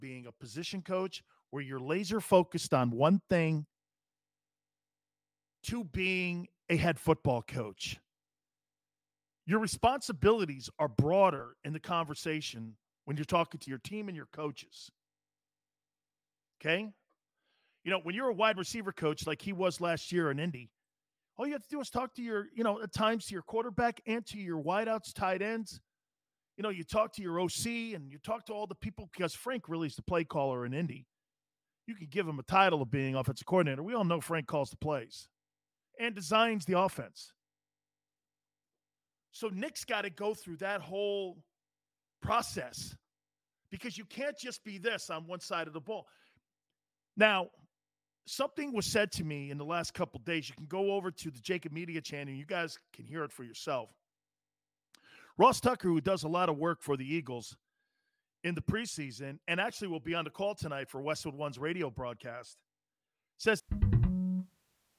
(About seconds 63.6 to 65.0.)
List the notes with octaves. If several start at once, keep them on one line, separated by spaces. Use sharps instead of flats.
G#3
G2
A#2
F#3